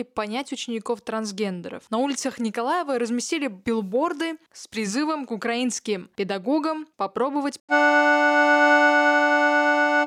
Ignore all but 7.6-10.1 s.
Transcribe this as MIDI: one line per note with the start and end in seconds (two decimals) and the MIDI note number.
7.71 10.03 62
7.71 10.03 78